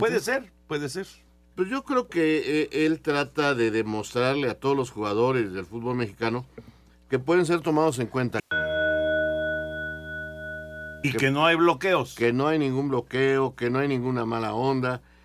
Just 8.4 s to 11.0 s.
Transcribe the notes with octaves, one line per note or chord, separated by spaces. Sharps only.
D#2 F#6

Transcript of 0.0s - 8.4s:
Puede ser, puede ser. Pues yo creo que eh, él trata de demostrarle a todos los jugadores del fútbol mexicano que pueden ser tomados en cuenta.